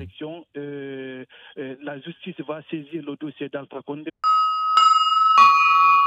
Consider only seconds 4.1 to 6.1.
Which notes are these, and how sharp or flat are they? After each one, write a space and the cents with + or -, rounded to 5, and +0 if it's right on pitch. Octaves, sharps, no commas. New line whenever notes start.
D#6 +40
E6 -30
C#6 +20